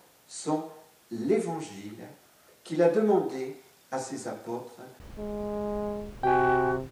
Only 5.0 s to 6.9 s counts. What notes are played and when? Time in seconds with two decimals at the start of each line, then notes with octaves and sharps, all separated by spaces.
5.18 G#3
6.23 C3 F#4 G5 G#5